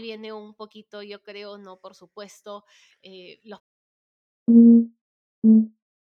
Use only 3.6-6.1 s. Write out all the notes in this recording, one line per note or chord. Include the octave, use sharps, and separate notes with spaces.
A#3
A3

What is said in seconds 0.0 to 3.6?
viene un poquito, yo creo, no, por supuesto, eh, los